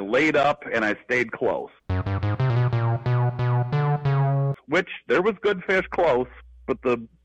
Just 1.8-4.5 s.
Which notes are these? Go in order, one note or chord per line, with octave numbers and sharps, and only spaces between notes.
F#2
G2
G#2
C3
A#2
B2
A#2
B2
B2
D3
C#3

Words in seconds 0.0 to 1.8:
laid up and I stayed close,